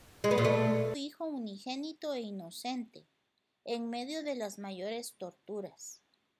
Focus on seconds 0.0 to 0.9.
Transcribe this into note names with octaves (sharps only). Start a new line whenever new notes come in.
G#3
B3
A#2
A3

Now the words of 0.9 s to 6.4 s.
Hijo unigénito e inocente, en medio de las mayores torturas